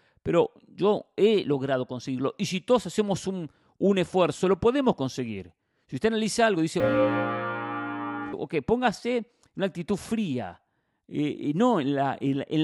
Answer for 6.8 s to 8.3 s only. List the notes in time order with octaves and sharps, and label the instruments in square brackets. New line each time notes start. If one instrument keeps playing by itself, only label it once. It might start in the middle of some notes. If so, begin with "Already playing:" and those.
Already playing: [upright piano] A#2 G#3 D4 G#4 [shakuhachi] C5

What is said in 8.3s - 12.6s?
ok, póngase una actitud fría, eh, no en la, en,